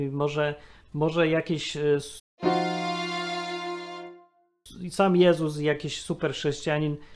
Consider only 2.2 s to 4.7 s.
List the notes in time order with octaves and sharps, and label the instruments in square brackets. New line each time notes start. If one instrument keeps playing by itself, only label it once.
[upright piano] F3 D#4 F#4 [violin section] F4 F5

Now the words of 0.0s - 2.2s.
i może, może jakiś e,